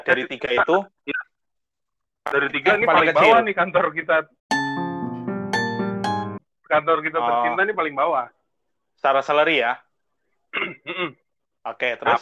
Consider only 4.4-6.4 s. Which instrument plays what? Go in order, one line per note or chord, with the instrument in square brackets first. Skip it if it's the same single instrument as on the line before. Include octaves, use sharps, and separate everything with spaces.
[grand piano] C#3 [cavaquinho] A5
[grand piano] F3
B2
G3
[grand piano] A#2 [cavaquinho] A5
[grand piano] G3
[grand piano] G#2 [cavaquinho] G#5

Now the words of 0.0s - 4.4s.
Dari tiga itu, dari tiga Eh, ini paling paling, bawah nih kantor kita